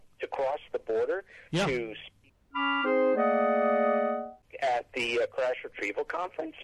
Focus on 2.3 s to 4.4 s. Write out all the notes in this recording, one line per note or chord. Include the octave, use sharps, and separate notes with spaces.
C#4 B5 D6 F6
C4 D#4 G#4 C5
A3 A#3 G#4 D5 D#5 F#5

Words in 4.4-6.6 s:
at the uh, crash retrieval conference?